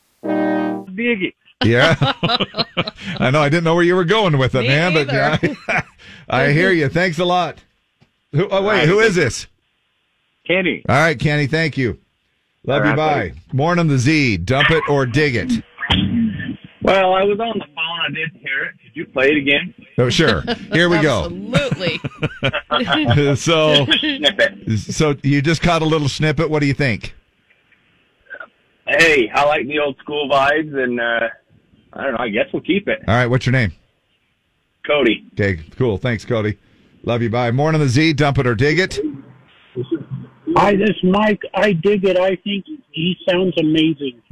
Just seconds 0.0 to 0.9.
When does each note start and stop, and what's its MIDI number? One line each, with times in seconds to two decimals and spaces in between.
0.24 0.77 46
0.24 0.77 55
0.24 0.77 63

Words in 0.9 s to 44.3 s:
dig it. Yeah. I know. I didn't know where you were going with it, Me man, but either. I, I hear you. Thanks a lot. Who, oh, wait. Who is this? Kenny. All right, Kenny. Thank you. Love All you. right, Bye. Morning, the Z. Dump it or dig it. Well, I was on the phone. I didn't hear it. Could you play it again? Oh, sure. Here we go. Absolutely. so, Snippet. so you just caught a little snippet. What do you think? Hey, I like the old school vibes, and uh, I don't know. I guess we'll keep it. All right. What's your name? Cody. Okay. Cool. Thanks, Cody. Love you. Bye. Morning, the Z. Dump it or dig it. Hi, this is Mike. I dig it. I think he sounds amazing.